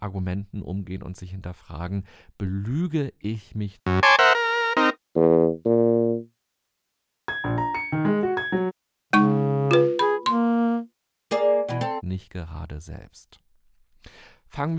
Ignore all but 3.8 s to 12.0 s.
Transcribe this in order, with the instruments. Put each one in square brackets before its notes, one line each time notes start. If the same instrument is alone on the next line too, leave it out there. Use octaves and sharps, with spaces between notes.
[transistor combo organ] F#2
C#5 G#5 A5 C6 D6
A#4 C5 E5 F#5
A#4
C4 D#4 A#4
[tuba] E2
A#2
[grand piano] G#6
A#1
A#5
C#7
D#3
G#3
F#4
G#6
F#3
[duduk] C#3 [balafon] G#3 D#4 C#6
[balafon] F4 B4
[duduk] G#4 [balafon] B5
[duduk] A#3 [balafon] C6
[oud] A#3 G#4 D5
B2 E3
C4 A4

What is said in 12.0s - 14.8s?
nicht gerade selbst? Fangen